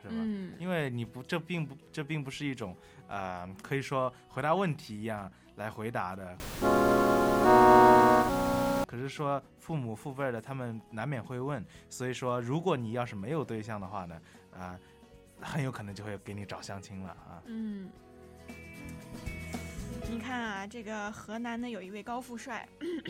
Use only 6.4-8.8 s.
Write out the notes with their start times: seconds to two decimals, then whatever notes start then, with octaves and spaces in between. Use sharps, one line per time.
6.59 B2 G#3 C#4 F4
7.44 B2 A#3 D#4 F#4
8.28 B2 F#3 C#4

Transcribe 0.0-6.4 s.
是吧？嗯。因为你不，这并不，这并不是一种呃，可以说回答问题一样来回答的。